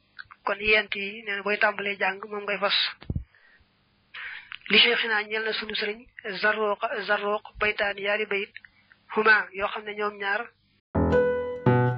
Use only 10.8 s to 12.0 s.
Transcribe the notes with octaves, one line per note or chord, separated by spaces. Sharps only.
E1
B4
B2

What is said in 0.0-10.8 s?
Kon yent yi nee na booy tàmbalee jàng moom ngay fas. Li cheikhina ñel na sunu sëriñ zarruq zarruq baytaan yaari bayit huma yoo xam ne ñoom ñaar